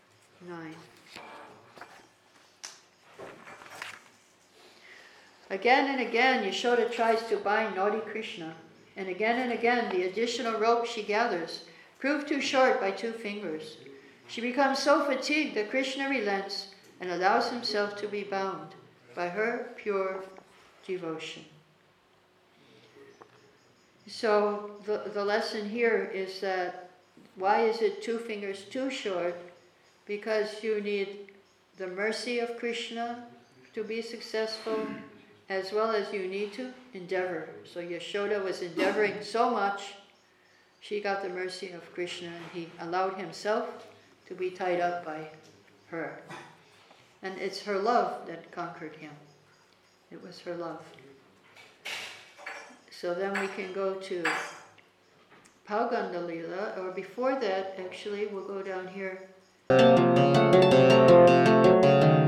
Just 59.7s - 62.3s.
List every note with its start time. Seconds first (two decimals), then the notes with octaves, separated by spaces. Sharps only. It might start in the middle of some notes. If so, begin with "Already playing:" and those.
Already playing: C3 F#3 F#5
59.79 A#3 A5
59.97 F3
60.16 C#3
60.34 A3 F#5
60.53 F#3
60.62 A5
60.71 C3
60.90 A3 A#5
61.08 F3
61.27 C3
61.46 A3
61.64 F#3
61.83 C#3
62.01 D#3